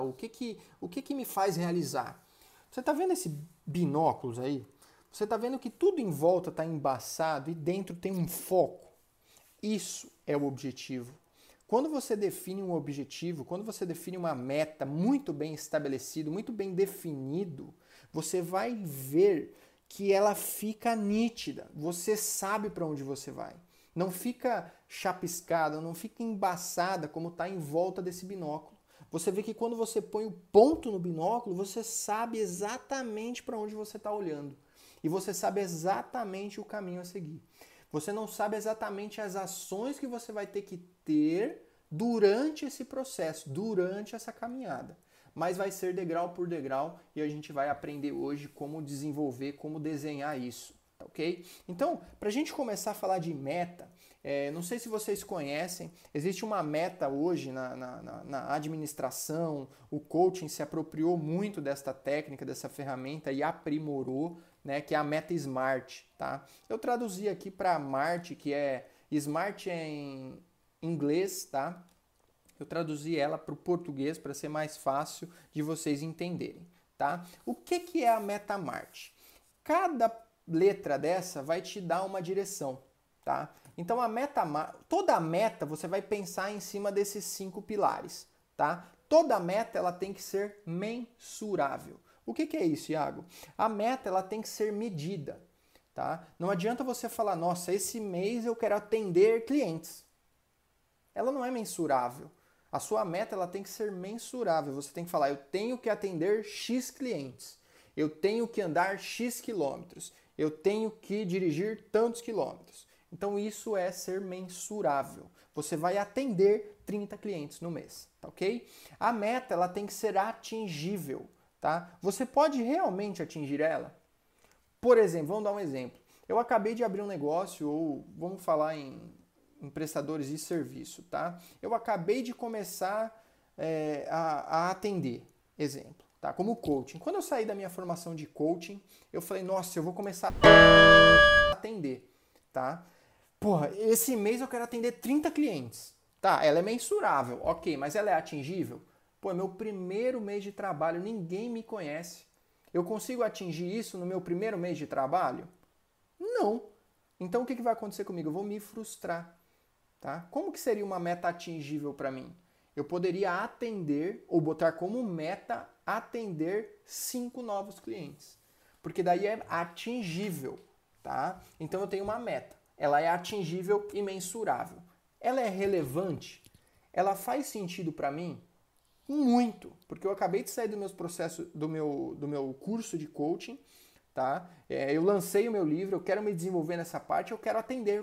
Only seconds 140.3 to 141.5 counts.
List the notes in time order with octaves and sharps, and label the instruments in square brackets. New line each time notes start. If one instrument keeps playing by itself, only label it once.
[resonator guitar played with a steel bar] E3 G#3 [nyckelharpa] D5 [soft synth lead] G#6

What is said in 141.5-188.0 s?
atender, tá? Porra, esse mês eu quero atender 30 clientes. Tá, ela é mensurável, ok, mas ela é atingível? Pô, é meu primeiro mês de trabalho, ninguém me conhece. Eu consigo atingir isso no meu primeiro mês de trabalho? Não. Então o que, vai acontecer comigo? Eu vou me frustrar. Tá? Como que seria uma meta atingível para mim? Eu poderia atender ou botar como meta atender cinco novos clientes. Porque daí é atingível, tá? Então eu tenho uma meta. Ela é atingível e mensurável. Ela é relevante? Ela faz sentido para mim? Muito, porque eu acabei de sair do meus processos, do meu, do meu curso de coaching, tá? É, eu lancei o meu livro, eu quero me desenvolver nessa parte, eu quero atender